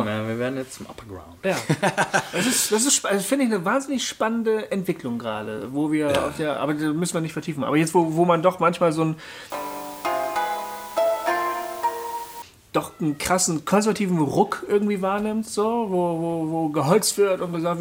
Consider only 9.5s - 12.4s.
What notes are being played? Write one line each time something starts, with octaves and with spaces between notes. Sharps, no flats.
D3 G3
C3 F4 G#4
G#3 G#4 B4
A4 E5
A#3 F4 G5 C6
A#4